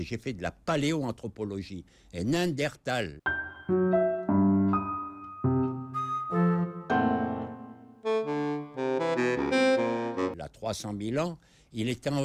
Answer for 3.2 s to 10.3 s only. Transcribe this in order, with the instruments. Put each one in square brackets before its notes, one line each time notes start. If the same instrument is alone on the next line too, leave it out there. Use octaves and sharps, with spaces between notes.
[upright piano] G6
F#3
E5
G2
D#6
C3
[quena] D#6
[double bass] F3 [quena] A4
[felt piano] F#1 A#2 A3 C4 F#5 G6
[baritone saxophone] A3
D3
C3
E3
B2
C#2
C4
A#2
F#2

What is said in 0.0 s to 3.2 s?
j'ai fait de la paléoanthropologie. Et Neandertal,